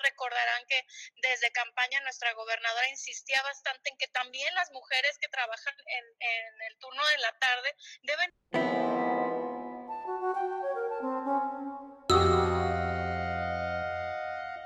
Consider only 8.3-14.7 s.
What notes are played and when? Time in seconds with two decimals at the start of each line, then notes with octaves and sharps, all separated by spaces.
8.54 D#2 G#2 F3 B3 C4 E4
9.88 A5
10.06 F#4
10.20 F#4
10.35 G5
10.49 G5
10.62 C#5
10.75 A#4
10.90 A5
11.01 C4
11.25 C#4
12.10 F2 F#4 G4 D#5 F5 F#5 D#6 E6